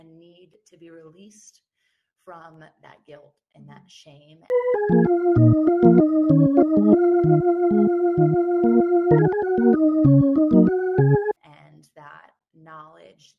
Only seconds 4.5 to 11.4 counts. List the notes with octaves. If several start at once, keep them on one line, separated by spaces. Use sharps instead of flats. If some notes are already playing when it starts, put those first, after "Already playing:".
Already playing: B4
G#4
F3 A#3
F4
A#2 D#4
F4
F3 A#3
D#4
D#3 C#4
F4
D#4
G#3
F4
D#3
G#3
D#3
A#3
D#3 A#4
G#4
F#4
G#4
F#4
A#3
D#4
C#3 C#4
D#4
F#3 A#3
F#4
C#3 G#4